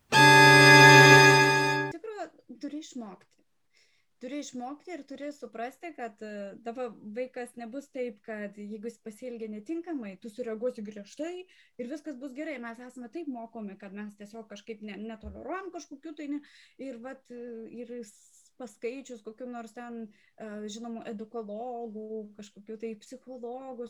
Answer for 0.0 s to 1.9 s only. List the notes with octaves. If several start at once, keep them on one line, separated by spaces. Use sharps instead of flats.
C#3 D4 G4 A5 D#6 G#6